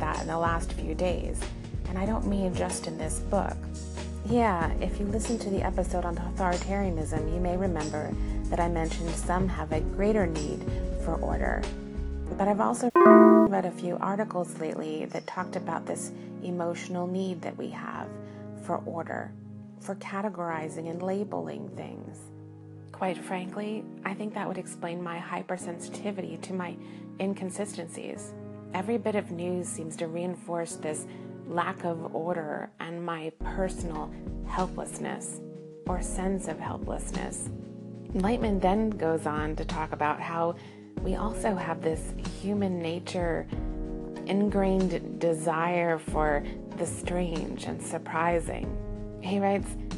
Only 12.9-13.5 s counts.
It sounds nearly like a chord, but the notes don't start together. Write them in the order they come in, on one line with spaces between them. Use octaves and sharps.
F4 G4 A3 E4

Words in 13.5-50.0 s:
read a few articles lately that talked about this emotional need that we have for order, for categorizing and labeling things. Quite frankly, I think that would explain my hypersensitivity to my inconsistencies. Every bit of news seems to reinforce this lack of order and my personal helplessness or sense of helplessness. Lightman then goes on to talk about how we also have this human nature ingrained desire for the strange and surprising. He writes,